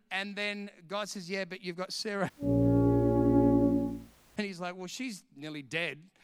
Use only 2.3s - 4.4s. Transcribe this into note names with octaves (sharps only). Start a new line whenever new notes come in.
A#1 C#4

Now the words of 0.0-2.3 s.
And then God says, Yeah, but you've got Sarah.